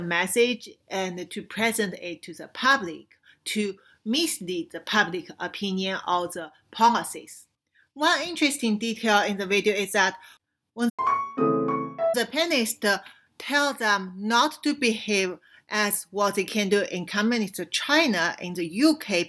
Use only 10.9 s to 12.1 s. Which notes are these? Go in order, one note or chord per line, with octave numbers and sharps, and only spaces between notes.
C6
C#6
C#3 E3 A3 C4 D#6
C#6
E5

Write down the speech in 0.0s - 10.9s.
message and to present it to the public to mislead the public opinion or the policies. One interesting detail in the video is that when